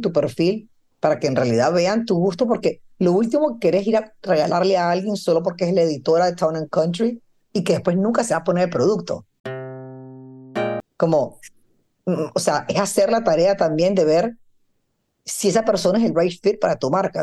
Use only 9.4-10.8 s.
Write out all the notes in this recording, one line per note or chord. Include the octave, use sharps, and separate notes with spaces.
C3
A#2 G#3 A#4 G5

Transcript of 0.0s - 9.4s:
tu perfil para que en realidad vean tu gusto, porque lo último que querés ir a regalarle a alguien solo porque es la editora de Town and Country y que después nunca se va a poner el producto.